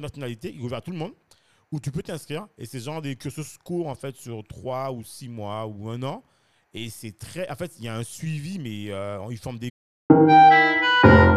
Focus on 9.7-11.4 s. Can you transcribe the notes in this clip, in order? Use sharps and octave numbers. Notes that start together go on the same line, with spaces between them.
D#3
G5
E4
B4
F1 A#4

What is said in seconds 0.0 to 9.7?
nationalités, ils ouvrent à tout le monde, où tu peux t'inscrire et c'est genre des cursus courts en fait sur trois ou six mois ou un an. Et c'est très, en fait, il y a un suivi, mais euh, ils forment des